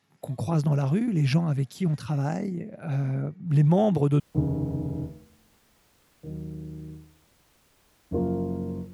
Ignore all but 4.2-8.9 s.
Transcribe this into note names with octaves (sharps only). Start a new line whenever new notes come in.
F1 D#2 C#3
D#2 D#3 F#3
F#1 F#2 F3 A#3 F4